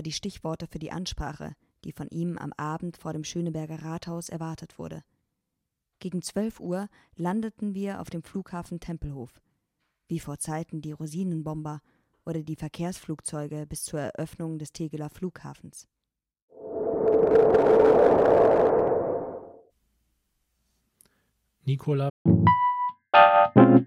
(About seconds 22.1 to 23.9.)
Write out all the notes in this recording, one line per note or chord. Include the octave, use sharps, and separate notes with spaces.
F#2 A2 E3
B5
D5 F5 G5 A5 D#6
B2 G#3 C4 C#4 F4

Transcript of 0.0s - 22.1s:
die Stichworte für die Ansprache, die von ihm am Abend vor dem Schöneberger Rathaus erwartet wurde. Gegen zwölf Uhr landeten wir auf dem Flughafen Tempelhof, wie vor Zeiten die Rosinenbomber oder die Verkehrsflugzeuge bis zur Eröffnung des Tegeler Flughafens. Nicola